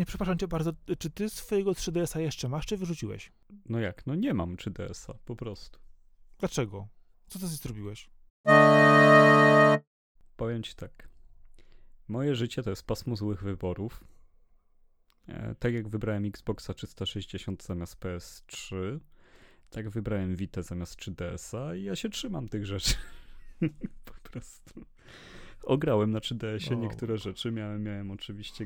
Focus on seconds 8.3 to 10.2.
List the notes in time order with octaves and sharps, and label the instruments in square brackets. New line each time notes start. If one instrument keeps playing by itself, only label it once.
[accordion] D3 A3 D#5